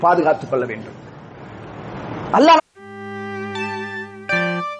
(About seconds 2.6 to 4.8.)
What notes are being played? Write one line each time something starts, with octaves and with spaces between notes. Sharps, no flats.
G#2 G4
A5
F3 D5 G5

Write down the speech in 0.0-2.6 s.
பாதுகாத்துக் கொள்ள வேண்டும்? அல்லாஹ்